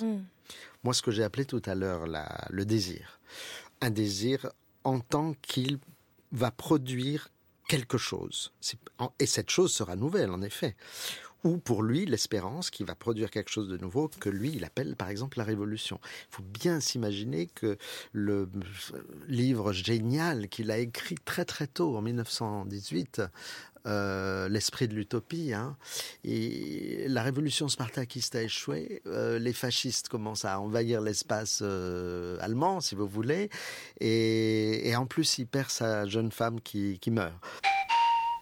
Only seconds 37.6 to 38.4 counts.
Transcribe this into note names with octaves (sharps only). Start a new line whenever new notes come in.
G5
A#5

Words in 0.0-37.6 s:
Mm. Moi, ce que j'ai appelé tout à l'heure le désir. Un désir en tant qu'il va produire quelque chose. Et cette chose sera nouvelle, en effet. Ou pour lui l'espérance qui va produire quelque chose de nouveau que lui il appelle par exemple la révolution. Il faut bien s'imaginer que le livre génial qu'il a écrit très très tôt en 1918 euh, l'esprit de l'utopie. Hein. Et la révolution spartakiste a échoué. Euh, les fascistes commencent à envahir l'espace euh, allemand, si vous voulez. Et, et, en plus, il perd sa jeune femme qui, qui meurt.